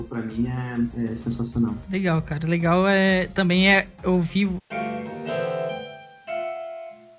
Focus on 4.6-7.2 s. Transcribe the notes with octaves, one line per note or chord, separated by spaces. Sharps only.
D2 G2 F4 F5 C#6 D6
D#2
D3 E3 B3 C4 E4 G4
G5
F4 E5 F#5